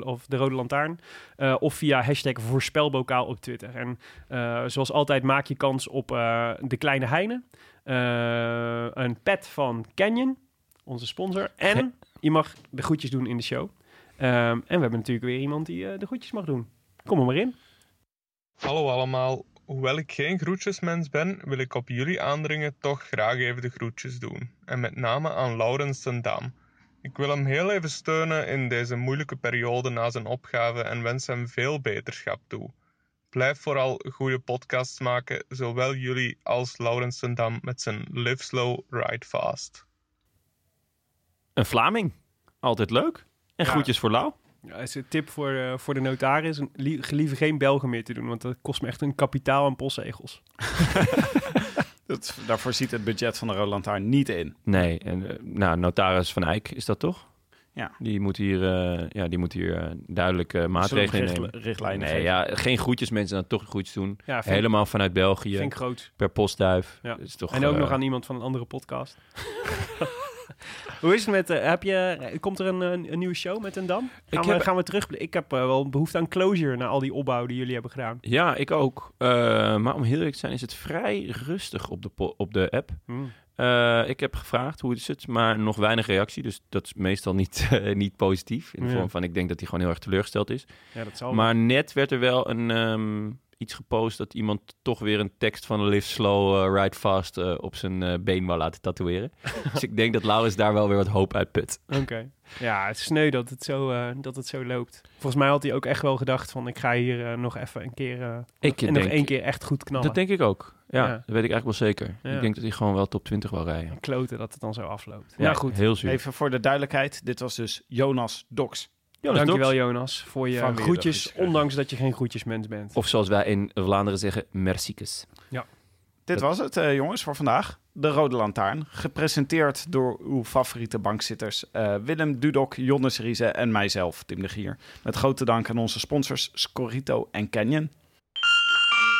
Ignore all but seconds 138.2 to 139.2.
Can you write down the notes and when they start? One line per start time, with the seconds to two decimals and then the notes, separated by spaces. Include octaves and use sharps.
138.36 G7
138.43 F6 F7
138.69 G7
138.75 F6 F7
138.92 D6 D7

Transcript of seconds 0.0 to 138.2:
of de Rode Lantaarn. eh, of via hashtag voorspelbokaal op Twitter. En eh, zoals altijd maak je kans op eh, de Kleine Heine. eh, een pet van Canyon, onze sponsor. En je mag de groetjes doen in de show. Ehm, en we hebben natuurlijk weer iemand die de groetjes mag doen. Kom er maar in. Hallo allemaal. Hoewel ik geen groetjesmens ben, wil ik op jullie aandringen toch graag even de groetjes doen. En met name aan Laurens ten Dam. Ik wil hem heel even steunen in deze moeilijke periode na zijn opgave en wens hem veel beterschap toe. Blijf vooral goede podcasts maken, zowel jullie als Laurens ten Dam met zijn Live Slow, Ride Fast. Een Vlaming. Altijd leuk. En Ja. groetjes voor Lau. Ja, is een tip voor, eh, voor de notaris. Lie- Liever geen Belgen meer te doen, want dat kost me echt een kapitaal aan postzegels. dat, daarvoor ziet het budget van de Rode Lantaarn niet in. Nee, en, eh, nou, notaris Van Eyck is dat toch? Ja. Die moet hier, eh, ja, die moet hier eh, duidelijke maatregelen nemen. richtlijnen Nee, geven? ja, geen groetjes mensen dan toch groetjes doen. Ja, vind, Helemaal vanuit België, vind ik groot. per postduif. Ja. Is toch, En ook nog aan iemand van een andere podcast. Hoe is het met... eh, heb je, komt er een, een, een nieuwe show met een Dam? Gaan, Ik we, heb- gaan we terug... Ik heb eh, wel behoefte aan closure na al die opbouw die jullie hebben gedaan. Ja, ik ook. Eh, maar om heel eerlijk te zijn is het vrij rustig op de, op de app. Hmm. Ik heb gevraagd hoe is het, maar nog weinig reactie. Dus dat is meestal niet, niet positief. In de Ja. vorm van ik denk dat hij gewoon heel erg teleurgesteld is. Ja, dat zal Maar net werd er wel een, ehm, iets gepost dat iemand toch weer een tekst van Live Slow, eh, Ride Fast eh, op zijn eh, been wou laten tatoeëren. dus ik denk dat Laurens daar wel weer wat hoop uit put. Oké. Ja, het is sneu dat het, zo, dat het zo loopt. Volgens mij had hij ook echt wel gedacht van... ik ga hier nog even een keer... Ik en nog één keer echt goed knallen. Dat denk ik ook. Ja, Ja. dat weet ik eigenlijk wel zeker. Ja. Ik denk dat hij gewoon wel top 20 wil rijden. Kloten dat het dan zo afloopt. Ja, Ja, goed. Heel zuur. Even voor de duidelijkheid, dit was dus Jonas Doks. Jonas Dankjewel Doks. Jonas voor je Van groetjes, ondanks dat je geen groetjesmens bent. Of zoals wij in Vlaanderen zeggen, merciekes. Dit was het, eh, jongens, voor vandaag. De Rode Lantaarn. Gepresenteerd door uw favoriete bankzitters eh, Willem Dudok, Jonnes Riese en mijzelf, Tim de Gier. Met grote dank aan onze sponsors Scorito en Canyon.